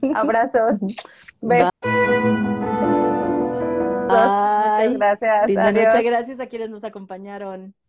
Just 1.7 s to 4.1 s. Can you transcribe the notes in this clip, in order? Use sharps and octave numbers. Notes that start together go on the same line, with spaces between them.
A2 B4
G#3 B3
A2
G#3 B3
B3 A4
D4 F4
B3
D4 F4
B3
E4 B4 D5
B3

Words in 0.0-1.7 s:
abrazos, besos.